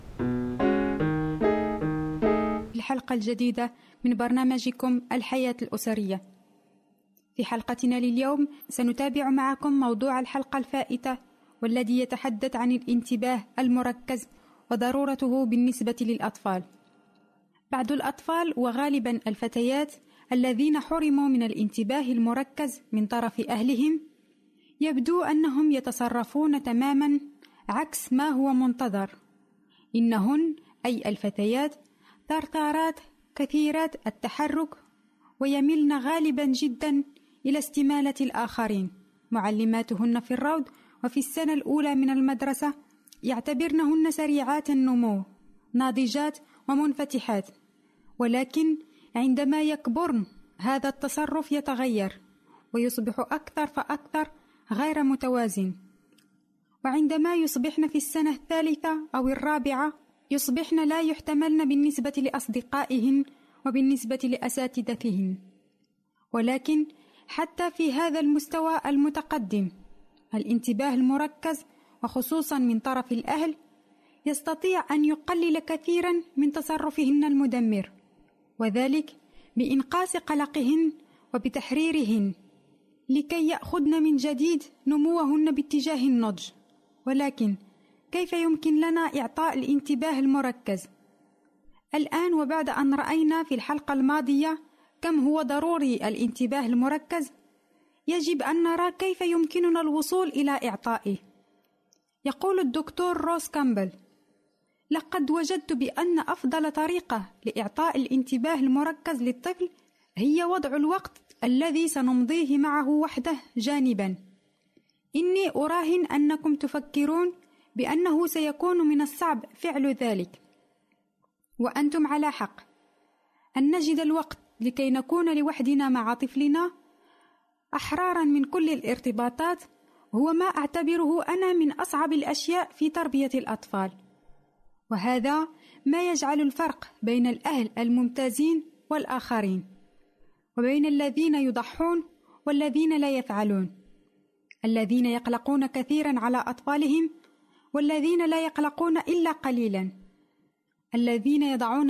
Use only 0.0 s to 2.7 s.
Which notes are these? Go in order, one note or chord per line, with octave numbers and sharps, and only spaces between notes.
B2
G#3 C#4 F#4
D#3
A3 D#4 G#4
D#3
A3 D#4 G#4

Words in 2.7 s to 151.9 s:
الحلقة الجديدة من برنامجكم الحياة الأسرية في حلقتنا لليوم سنتابع معكم موضوع الحلقة الفائتة والذي يتحدث عن الانتباه المركز وضرورته بالنسبة للأطفال بعض الأطفال وغالبا الفتيات الذين حرموا من الانتباه المركز من طرف أهلهم يبدو أنهم يتصرفون تماما عكس ما هو منتظر. إنهن أي الفتيات ثرثارات كثيرات التحرك ويملن غالبا جدا إلى استمالة الآخرين. معلماتهن في الروض وفي السنة الأولى من المدرسة يعتبرنهن سريعات النمو ناضجات ومنفتحات. ولكن عندما يكبرن هذا التصرف يتغير ويصبح أكثر فأكثر غير متوازن. وعندما يصبحن في السنة الثالثة أو الرابعة يصبحن لا يحتملن بالنسبة لأصدقائهن وبالنسبة لأساتذتهن. ولكن حتى في هذا المستوى المتقدم الانتباه المركز وخصوصا من طرف الأهل يستطيع أن يقلل كثيرا من تصرفهن المدمر. وذلك بإنقاص قلقهن وبتحريرهن لكي يأخذن من جديد نموهن باتجاه النضج ولكن كيف يمكن لنا إعطاء الانتباه المركز؟ الآن وبعد أن رأينا في الحلقة الماضية كم هو ضروري الانتباه المركز، يجب أن نرى كيف يمكننا الوصول إلى إعطائه. يقول الدكتور روس كامبل: لقد وجدت بأن أفضل طريقة لإعطاء الانتباه المركز للطفل هي وضع الوقت الذي سنمضيه معه وحده جانبًا. إني أراهن أنكم تفكرون بأنه سيكون من الصعب فعل ذلك. وأنتم على حق. أن نجد الوقت لكي نكون لوحدنا مع طفلنا أحرارا من كل الارتباطات هو ما أعتبره أنا من أصعب الأشياء في تربية الأطفال. وهذا ما يجعل الفرق بين الأهل الممتازين والآخرين وبين الذين يضحون والذين لا يفعلون الذين يقلقون كثيرا على أطفالهم والذين لا يقلقون إلا قليلا الذين يضعون